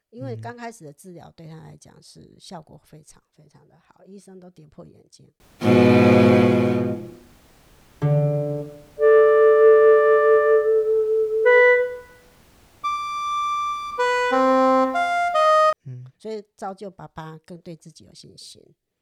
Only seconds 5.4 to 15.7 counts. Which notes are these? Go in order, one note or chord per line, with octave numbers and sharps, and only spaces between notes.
G#2 B2 F3
D3
A4 D5
B4
D6
B4
C4
F5
D#5